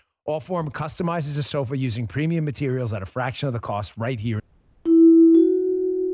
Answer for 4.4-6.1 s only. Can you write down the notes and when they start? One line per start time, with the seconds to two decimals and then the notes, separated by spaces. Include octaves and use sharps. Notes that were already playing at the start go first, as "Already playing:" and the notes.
4.86 E4
5.34 F#4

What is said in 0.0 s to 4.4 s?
Allform customizes a sofa using premium materials at a fraction of the cost right here